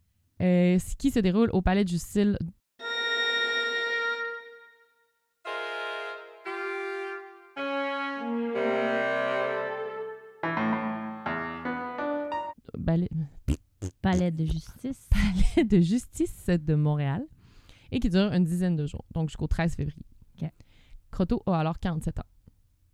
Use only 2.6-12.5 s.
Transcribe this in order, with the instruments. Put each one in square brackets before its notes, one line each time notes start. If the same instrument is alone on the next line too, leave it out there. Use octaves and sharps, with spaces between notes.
[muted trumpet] A#4 [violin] A#6
[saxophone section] F4 G#4 A#4 C5 D#5 E5
F4 G4
C#4
[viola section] A#3
[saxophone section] C3 G3
[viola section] A4
[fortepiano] E3
A2
A2
E2
B3
D4
A#5